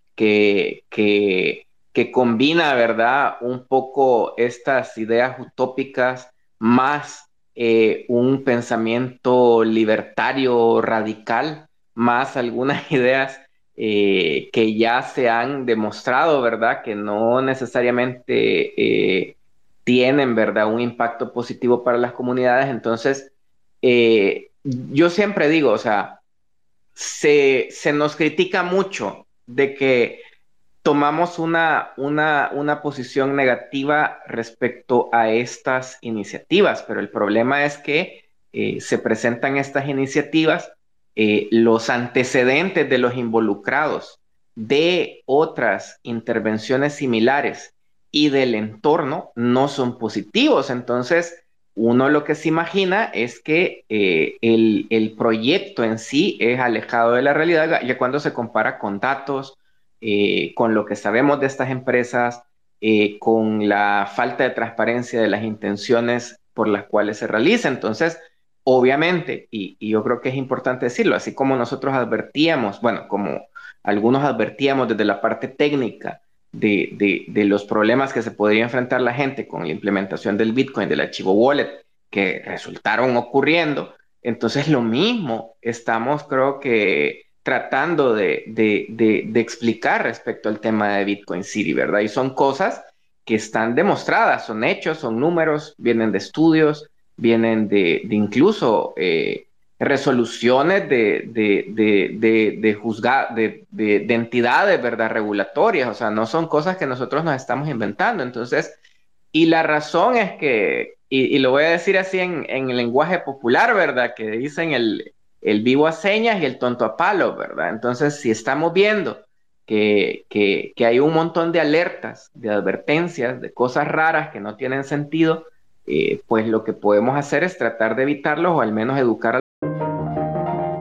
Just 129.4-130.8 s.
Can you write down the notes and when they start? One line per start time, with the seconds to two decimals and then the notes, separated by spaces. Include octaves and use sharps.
129.62 D#3 C5
129.80 G2 A#4 D#5
129.99 D#2
130.06 F5
130.16 D#3 D#5 G5
130.34 F3 D#5 G5
130.46 F5 A#5
130.53 F3
130.58 D#5 G5